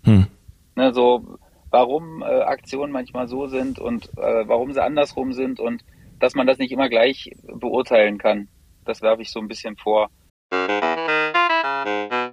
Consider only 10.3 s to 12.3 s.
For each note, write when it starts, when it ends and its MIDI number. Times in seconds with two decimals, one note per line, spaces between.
10.52 10.67 42
10.68 10.80 44
10.82 10.94 40
10.96 11.04 52
11.08 11.28 51
11.34 11.48 65
11.49 11.63 64
11.63 11.82 49
11.85 12.03 44
12.11 12.24 47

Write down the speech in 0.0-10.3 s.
Hm. Ne, so warum äh, Aktionen manchmal so sind und äh, warum sie andersrum sind und dass man das nicht immer gleich beurteilen kann. Das werfe ich so ein bisschen vor,